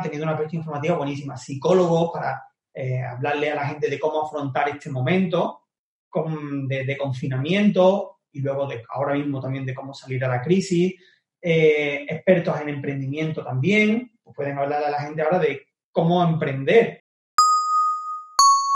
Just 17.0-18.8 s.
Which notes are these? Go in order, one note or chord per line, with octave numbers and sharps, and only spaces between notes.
D#6
C#6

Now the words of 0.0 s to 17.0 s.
tenido una percha informativa buenísima. Psicólogos para eh, hablarle a la gente de cómo afrontar este momento de, confinamiento y luego de, ahora mismo también de cómo salir a la crisis. Eh, expertos en emprendimiento también, pues pueden hablar a la gente ahora de cómo emprender